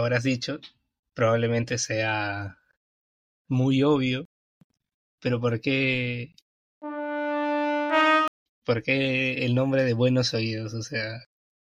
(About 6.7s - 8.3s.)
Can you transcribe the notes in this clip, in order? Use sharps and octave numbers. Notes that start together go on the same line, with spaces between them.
D4
D#4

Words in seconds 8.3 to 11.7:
por qué el nombre de Buenos Oídos? O sea,